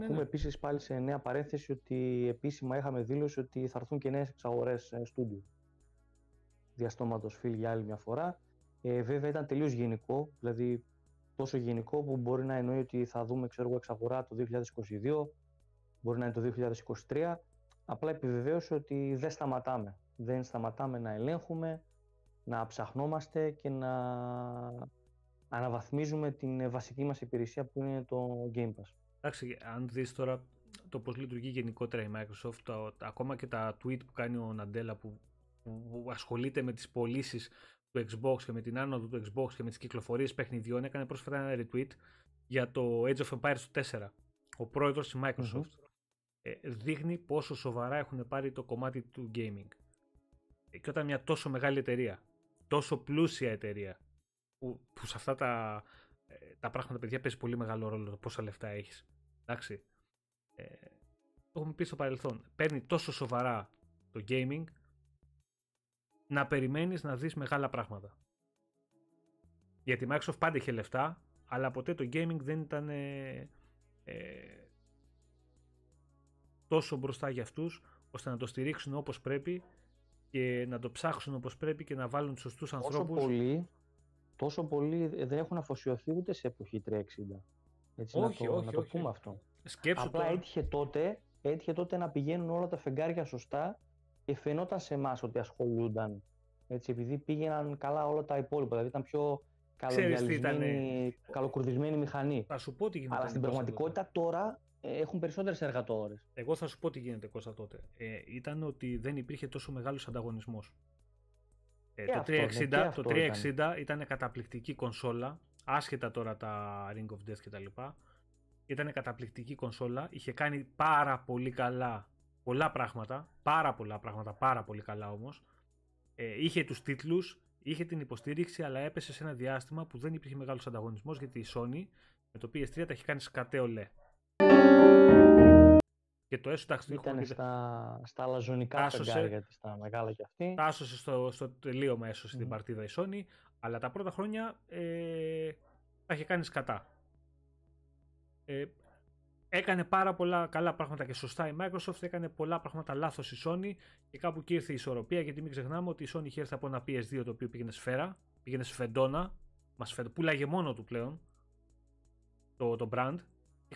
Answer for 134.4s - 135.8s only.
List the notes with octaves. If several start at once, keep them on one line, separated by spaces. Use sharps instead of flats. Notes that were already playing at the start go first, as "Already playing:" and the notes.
Already playing: G3 D4
C4 C#4
G3 D4
D2 D#4
E1 D#4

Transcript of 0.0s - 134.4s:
ναι, πούμε ναι. επίσης πάλι σε νέα παρένθεση ότι επίσημα είχαμε δήλωση ότι θα έρθουν και νέες εξαγορές στούντιο. Διαστόματος φίλ για άλλη μια φορά. Ε, βέβαια ήταν τελείως γενικό, δηλαδή τόσο γενικό που μπορεί να εννοεί ότι θα δούμε ξέρω, εξαγορά το 2022, μπορεί να είναι το 2023. Απλά επιβεβαίωσε ότι δεν σταματάμε. Δεν σταματάμε να ελέγχουμε, να ψαχνόμαστε και να αναβαθμίζουμε την βασική μας υπηρεσία που είναι το Game Pass. Εντάξει, αν δεις τώρα το πώς λειτουργεί γενικότερα η Microsoft, το, ακόμα και τα tweet που κάνει ο Ναντέλα που, που ασχολείται με τις πωλήσεις του Xbox και με την άνοδο του Xbox και με τις κυκλοφορίες παιχνιδιών έκανε πρόσφατα ένα retweet για το Age of Empires 4. Ο πρόεδρος της Microsoft ε, δείχνει πόσο σοβαρά έχουν πάρει το κομμάτι του gaming. Ε, και όταν μια τόσο μεγάλη εταιρεία, τόσο πλούσια εταιρεία που, που σε αυτά τα, ε, τα πράγματα, παιδιά, παίζει πολύ μεγάλο ρόλο το πόσα λεφτά έχεις. Εντάξει. Ε, το έχουμε πει στο παρελθόν. Παίρνει τόσο σοβαρά το gaming να περιμένεις να δεις μεγάλα πράγματα. Γιατί η Microsoft πάντα είχε λεφτά, αλλά ποτέ το gaming δεν ήταν ε, ε, τόσο μπροστά για αυτούς, ώστε να το στηρίξουν όπως πρέπει και να το ψάξουν όπως πρέπει και να βάλουν τους σωστούς ανθρώπους. Όσο πολύ τόσο πολύ δεν έχουν αφοσιωθεί ούτε σε εποχή 360. Έτσι, όχι, να το, όχι, να το πούμε αυτό. Σκέψου Απλά έτυχε τότε, έτυχε τότε να πηγαίνουν όλα τα φεγγάρια σωστά και φαινόταν σε εμάς ότι ασχολούνταν. Έτσι, επειδή πήγαιναν καλά όλα τα υπόλοιπα. Δηλαδή ήταν πιο καλοδιαλυσμένη, καλοκουρδισμένη μηχανή. Θα σου πω τι γίνεται. Αλλά στην πραγματικότητα τώρα ε, έχουν περισσότερες εργατόρες. Εγώ θα σου πω τι γίνεται Κώστα τότε. Ε, ήταν ότι δεν υπήρχε τόσο μεγάλος ανταγωνισμός. Ε, το, 360, ναι, το 360 ήταν. ήταν καταπληκτική κονσόλα, άσχετα τώρα τα Ring of Death κτλ. Ήταν καταπληκτική κονσόλα, είχε κάνει πάρα πολύ καλά πολλά πράγματα, πάρα πολλά πράγματα, πάρα πολύ καλά όμως. Ε, είχε τους τίτλους, είχε την υποστήριξη, αλλά έπεσε σε ένα διάστημα που δεν υπήρχε μεγάλος ανταγωνισμός γιατί η Sony με το PS3 τα έχει κάνει σκατέολε.